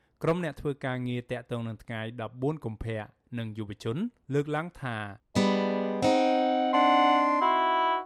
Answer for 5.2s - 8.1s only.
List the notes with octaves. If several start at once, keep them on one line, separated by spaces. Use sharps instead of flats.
G3 G#3 B3 D4
C4 D#4 F#5
D4 F#5 C6
E4 F#4